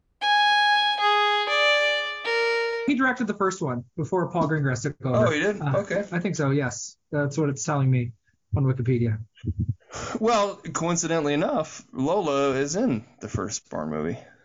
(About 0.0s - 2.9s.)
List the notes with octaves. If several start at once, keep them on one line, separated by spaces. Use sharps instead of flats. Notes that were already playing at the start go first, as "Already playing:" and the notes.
G#5
G#4
D5
A#4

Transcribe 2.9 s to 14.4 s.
He directed the first one before Paul Greengrass took over. Oh, he did? Uh, Okay. I think so. Yes, that's what it's telling me on Wikipedia. Well, coincidentally enough, Lola is in the first Bourne movie.